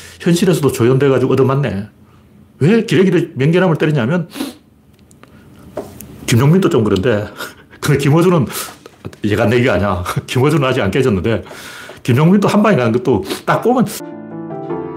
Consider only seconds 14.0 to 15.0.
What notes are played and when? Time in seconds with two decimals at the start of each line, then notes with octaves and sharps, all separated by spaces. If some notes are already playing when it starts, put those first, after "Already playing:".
Already playing: E3 D4 F4
14.12 A2
14.31 E3
14.50 D3 E4 G4
14.69 F2 F4 A4